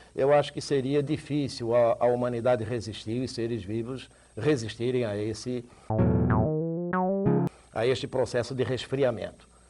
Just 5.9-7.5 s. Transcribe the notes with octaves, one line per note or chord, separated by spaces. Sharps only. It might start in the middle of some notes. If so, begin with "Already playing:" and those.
Already playing: A2
E2 B2 F#3
A2
D#3
E3
F3
F#3
G3
C#3 F3 G#3